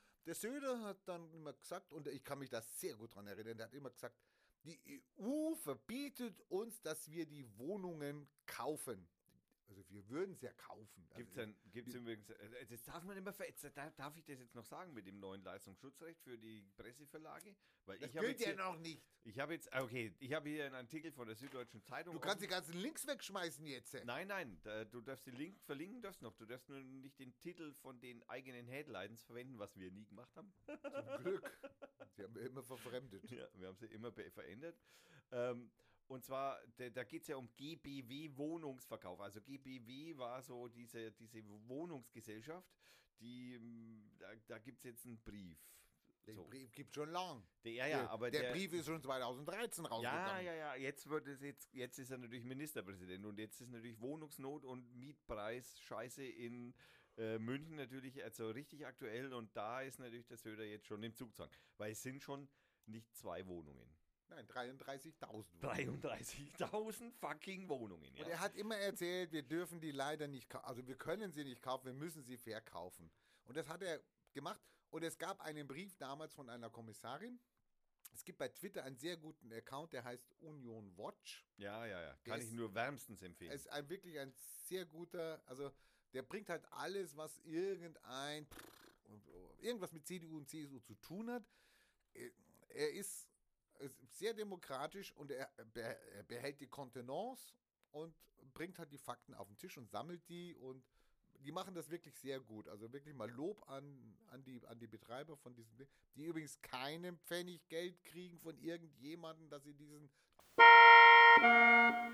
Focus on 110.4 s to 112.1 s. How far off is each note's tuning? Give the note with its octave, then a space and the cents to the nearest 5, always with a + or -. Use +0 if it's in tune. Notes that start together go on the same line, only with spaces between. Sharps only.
A#4 +0 F5 -45 C6 +20
A#3 +0 F5 +45